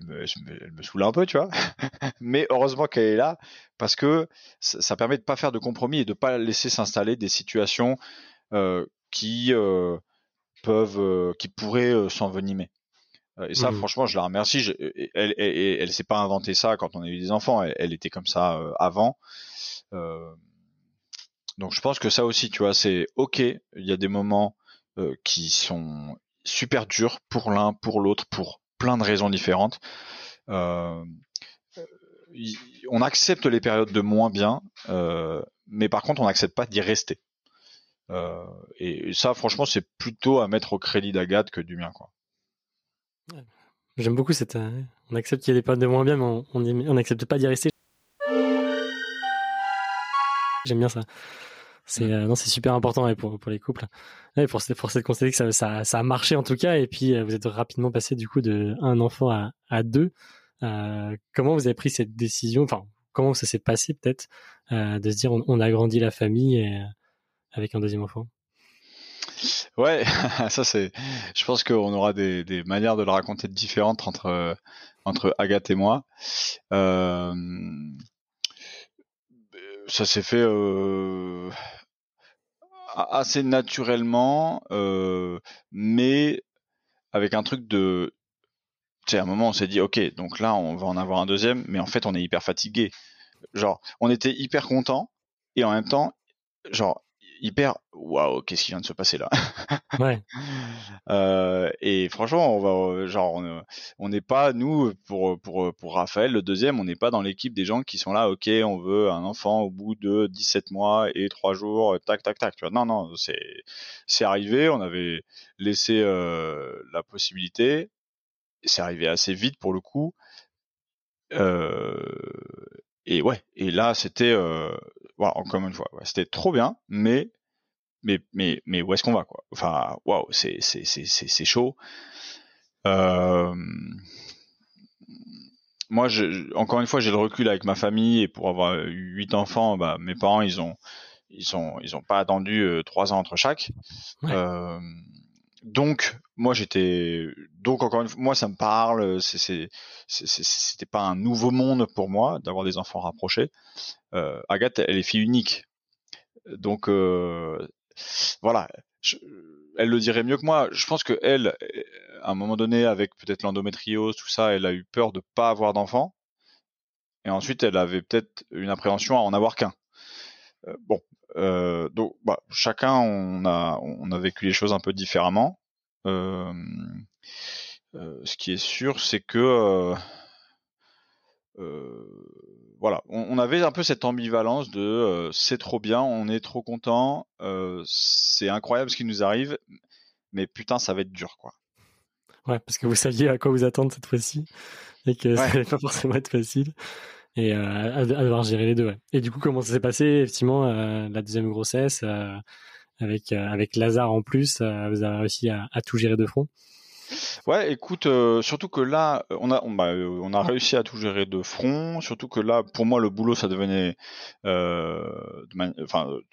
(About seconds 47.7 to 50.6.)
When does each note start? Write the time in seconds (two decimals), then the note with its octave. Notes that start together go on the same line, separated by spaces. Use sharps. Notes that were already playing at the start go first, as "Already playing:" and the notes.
48.21 C4 A4 A#4 D5
48.60 F#6 G6 A#6
49.23 G5
49.55 G#5 B5 F6
50.13 C#6